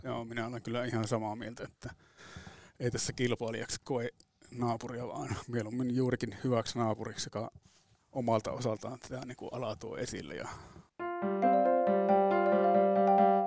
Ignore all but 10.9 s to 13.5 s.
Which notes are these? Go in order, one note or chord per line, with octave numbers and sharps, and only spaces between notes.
F4
G3
C4 F5
D5
F4 C5
G3 D5
G3 G5
F4
D5
G3 C5
F5
G3 D5
G3 F5
G5
G3 F5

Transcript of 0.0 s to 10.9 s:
Joo, minä olen kyllä ihan samaa mieltä, että ei tässä kilpailijaksi koe naapuria, vaan mieluummin juurikin hyväksi naapuriksi, joka omalta osaltaan tätä niin kuin alaa tuo esille ja